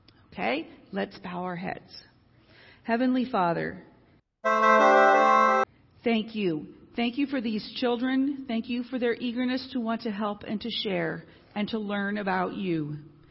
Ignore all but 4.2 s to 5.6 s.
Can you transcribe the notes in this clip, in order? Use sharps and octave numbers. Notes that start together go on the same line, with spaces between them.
A3 C5 E5
C5 E5
D4 G4 C5 E5
C5 E5
A3 C5 E5
G4